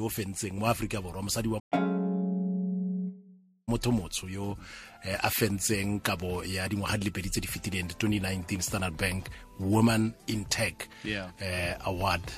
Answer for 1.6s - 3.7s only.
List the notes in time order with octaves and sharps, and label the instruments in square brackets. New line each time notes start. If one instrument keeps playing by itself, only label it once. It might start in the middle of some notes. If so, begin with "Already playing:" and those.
[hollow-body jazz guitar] F#3 G#3 A3 C#4 F5